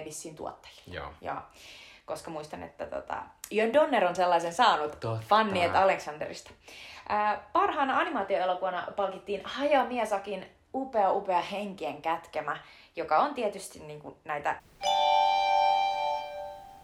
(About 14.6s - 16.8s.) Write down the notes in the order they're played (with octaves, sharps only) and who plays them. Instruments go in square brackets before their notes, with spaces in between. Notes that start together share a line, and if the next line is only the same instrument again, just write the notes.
[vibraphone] D5 F#5 A5 [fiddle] G5